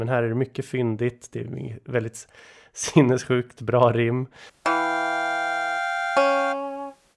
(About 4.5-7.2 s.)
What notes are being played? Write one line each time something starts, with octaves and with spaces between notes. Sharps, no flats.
E3 F5 G5
C#4